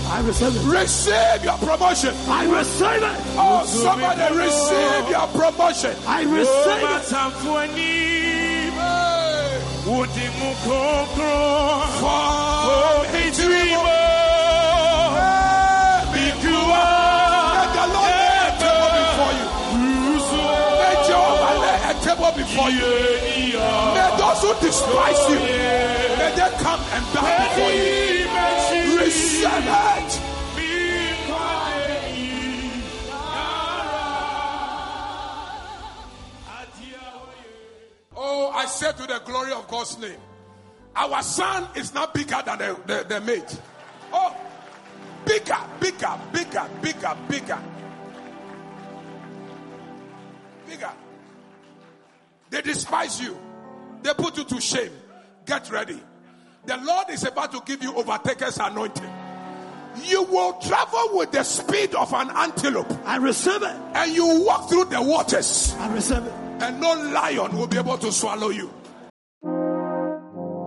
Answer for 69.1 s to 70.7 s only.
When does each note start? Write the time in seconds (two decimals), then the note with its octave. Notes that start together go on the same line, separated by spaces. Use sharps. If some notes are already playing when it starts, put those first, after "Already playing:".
69.43 F3 C4 D#4
70.31 G2 D3 F3 C4 D#4